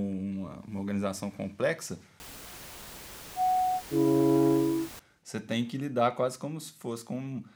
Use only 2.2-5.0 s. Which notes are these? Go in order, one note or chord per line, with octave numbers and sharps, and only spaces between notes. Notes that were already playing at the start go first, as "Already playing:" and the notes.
F#5
C#3 E4